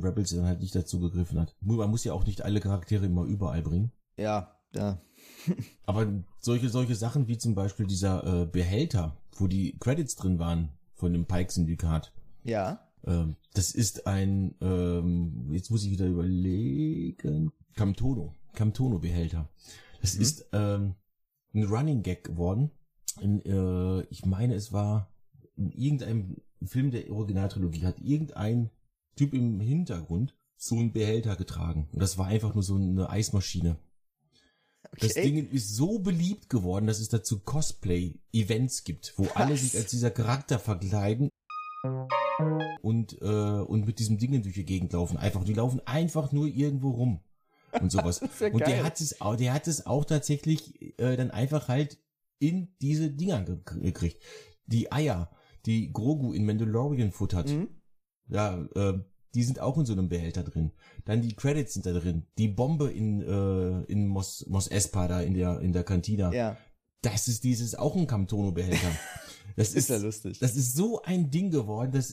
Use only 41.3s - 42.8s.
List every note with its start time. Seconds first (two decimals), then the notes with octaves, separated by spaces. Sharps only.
41.50 D#6
41.84 C3
42.10 C#5 D5 A#5 C6 C#6 D#6
42.39 D#3 B4
42.60 G#5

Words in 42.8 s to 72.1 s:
und, äh, und mit diesem Dingen durch die Gegend laufen. Einfach, die laufen einfach nur irgendwo rum und sowas. ja und der hat es auch, der hat es auch tatsächlich äh, dann einfach halt in diese Dinger ge gekriegt. Die Eier, die Grogu in Mandalorian futtert. Mhm. Ja, äh, die sind auch in so einem Behälter drin. Dann die Credits sind da drin. Die Bombe in äh, in Mos, Mos Espa da in der in der Kantina. Ja. Das ist dieses auch ein Camtono Behälter. Das Ist ist ja lustig. Das ist so ein Ding geworden, dass